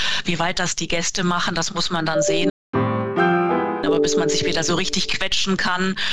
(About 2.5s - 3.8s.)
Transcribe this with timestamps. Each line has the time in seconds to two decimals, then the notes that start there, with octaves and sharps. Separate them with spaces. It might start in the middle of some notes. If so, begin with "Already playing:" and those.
2.73 A2 G3 C4
3.16 F3 G3 F5 G5 E6 G6
3.49 G#3 B3 E4